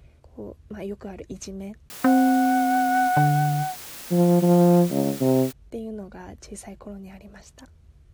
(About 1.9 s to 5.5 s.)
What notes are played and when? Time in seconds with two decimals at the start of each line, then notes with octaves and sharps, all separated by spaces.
2.04 C4 F#5
3.17 D3
4.11 F3
4.42 F3
4.90 C#2
5.21 C3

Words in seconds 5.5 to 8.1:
ていうのが小さい頃にありました。